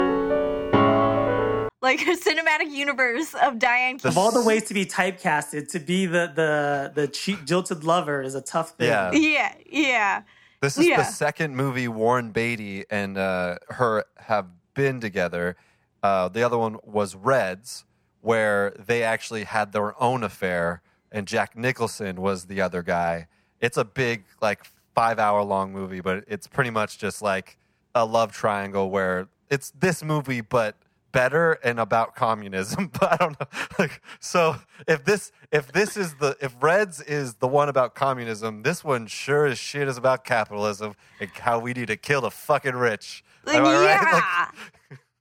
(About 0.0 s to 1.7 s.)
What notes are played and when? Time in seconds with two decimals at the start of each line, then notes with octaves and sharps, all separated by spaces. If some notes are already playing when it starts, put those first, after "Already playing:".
Already playing: F#3 C#4 F#4 B4
0.08 A4
0.30 D5
0.73 A2 G#3 C#4 C#5
0.87 E5
1.02 E5
1.15 D5
1.27 B4
1.38 A4